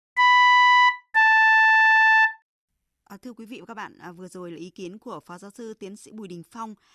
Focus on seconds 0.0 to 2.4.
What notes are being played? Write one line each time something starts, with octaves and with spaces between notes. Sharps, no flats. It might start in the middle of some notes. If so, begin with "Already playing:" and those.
B5
A5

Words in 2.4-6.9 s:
À, thưa quý vị và các bạn, à, vừa rồi là ý kiến của Phó Giáo sư Tiến sĩ Bùi Đình Phong